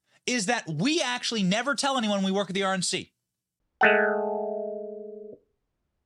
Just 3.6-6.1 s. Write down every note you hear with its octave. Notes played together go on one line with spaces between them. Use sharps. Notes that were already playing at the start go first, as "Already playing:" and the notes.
G#3 A3 F#5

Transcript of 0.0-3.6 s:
is that we actually never tell anyone we work at the RNC.